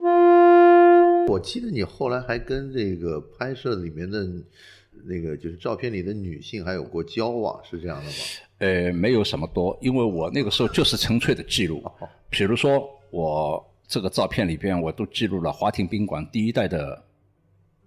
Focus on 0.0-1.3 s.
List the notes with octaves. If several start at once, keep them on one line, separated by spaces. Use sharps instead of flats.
F4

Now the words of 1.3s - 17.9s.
我记得你后来还跟这个拍摄里面的那个就是照片里的女性还有过交往，是这样的吗？呃，没有什么多，因为我那个时候就是纯粹的记录。比如说，我这个照片里边，我都记录了华庭宾馆第一代的